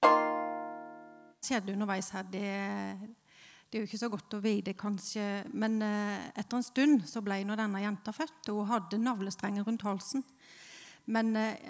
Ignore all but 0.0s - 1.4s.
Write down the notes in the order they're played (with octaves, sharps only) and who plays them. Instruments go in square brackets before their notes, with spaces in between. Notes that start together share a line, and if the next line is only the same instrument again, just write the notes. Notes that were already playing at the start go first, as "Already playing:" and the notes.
[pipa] D#3 A#3 F4 C6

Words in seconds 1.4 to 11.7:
skjedde underveis her, det, det er jo ikke så godt å vite, kanskje. Men eh, etter en stund så ble nå denne jenta født, og hun hadde navlestrengen rundt halsen. Men,